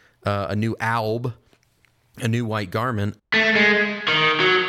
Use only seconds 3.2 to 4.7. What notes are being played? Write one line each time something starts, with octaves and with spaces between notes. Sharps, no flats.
A3
G#3
D#3
F#3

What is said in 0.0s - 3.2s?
uh, a new alb, a new white garment,